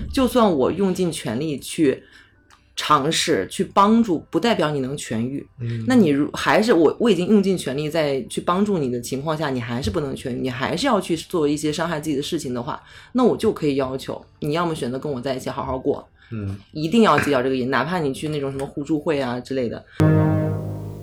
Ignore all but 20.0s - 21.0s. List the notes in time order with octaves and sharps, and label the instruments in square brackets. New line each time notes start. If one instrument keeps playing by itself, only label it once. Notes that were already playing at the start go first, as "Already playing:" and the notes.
Already playing: [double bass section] G#1 G2 D#3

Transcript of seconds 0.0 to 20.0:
就算我用尽全力去尝试、去帮助，不代表你能痊愈。嗯那你如还是我我已经用尽全力在去帮助你的情况下，你还是不能痊愈，你还是要去做一些伤害自己的事情的话，那我就可以要求你要么选择跟我在一起好好过，嗯一定要戒掉这个瘾，哪怕你去那种什么互助会啊之类的，